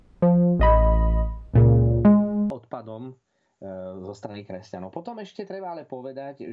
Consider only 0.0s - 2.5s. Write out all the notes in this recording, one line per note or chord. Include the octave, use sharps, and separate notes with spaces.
F3
A1 D#5 B5
C#2 A#2 C#3
G#3